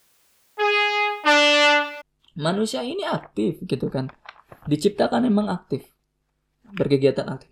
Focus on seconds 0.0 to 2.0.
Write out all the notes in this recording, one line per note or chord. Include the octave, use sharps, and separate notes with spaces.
G#4
D4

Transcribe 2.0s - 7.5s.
Manusia ini aktif gitu kan. Diciptakan emang aktif berkegiatan aktif.